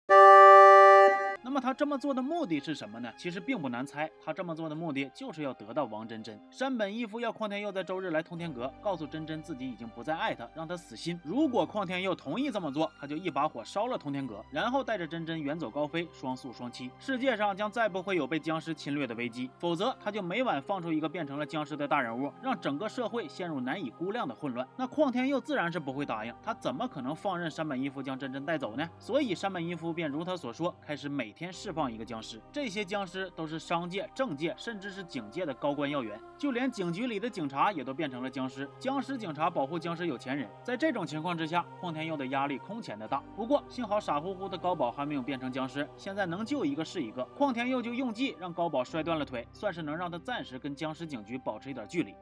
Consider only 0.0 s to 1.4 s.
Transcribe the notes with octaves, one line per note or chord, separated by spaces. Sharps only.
G4 D5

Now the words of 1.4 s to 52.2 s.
那么他这么做的目的是什么呢？其实并不难猜，他这么做的目的就是要得到王真真。山本一夫要旷天佑在周日来通天阁，告诉真真自己已经不再爱他，让他死心。如果旷天佑同意这么做，他就一把火烧了通天阁，然后带着真真远走高飞，双宿双栖，世界上将再不会有被僵尸侵略的危机。否则，他就每晚放出一个变成了僵尸的大人物，让整个社会陷入难以估量的混乱。那旷天佑自然是不会答应，他怎么可能放任山本一夫将真真带走呢？所以山本一夫便如他所说，开始每天释放一个僵尸。这些僵尸都是商界、政界，甚至是警界的高官要员，就连警局里的警察也也都变成了僵尸。僵尸警察保护僵尸有钱人，在这种情况之下，旷天佑的压力空前的大。不过幸好傻乎乎的高宝还没有变成僵尸，现在能救一个是一个。旷天佑就用计让高宝摔断了腿，算是能让他暂时跟僵尸警局保持一点距离。